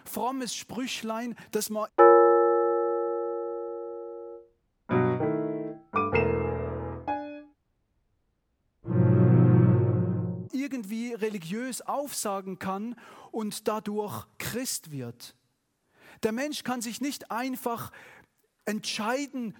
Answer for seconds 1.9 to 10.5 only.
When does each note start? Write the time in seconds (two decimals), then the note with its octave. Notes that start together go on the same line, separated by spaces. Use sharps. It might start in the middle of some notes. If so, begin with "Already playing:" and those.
1.98 F4 A#4 C#5 G#5 E6 A6
4.89 G2 B2 F#3
5.20 D#3 A3 E4
5.93 G2 A3 D6 D#7
6.12 E1 E2 A3 A#4 C7 E7
7.07 D4 G#5
8.86 G#2 B2 D#3 F3 F#3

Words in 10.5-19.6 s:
irgendwie religiös aufsagen kann und dadurch Christ wird. Der Mensch kann sich nicht einfach entscheiden,